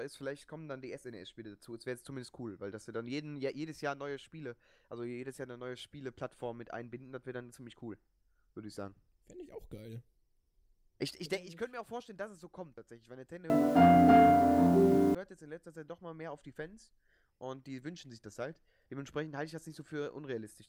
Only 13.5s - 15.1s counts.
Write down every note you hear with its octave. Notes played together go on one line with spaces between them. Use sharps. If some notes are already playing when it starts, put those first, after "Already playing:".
Already playing: D3 B3 E5
D4
F2 F5
D3
A3 F5
D3
D4
F2
G3
D3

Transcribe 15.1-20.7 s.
hört jetzt in letzter Zeit doch mal mehr auf die Fans und die wünschen sich das halt. Dementsprechend halte ich das nicht so für unrealistisch.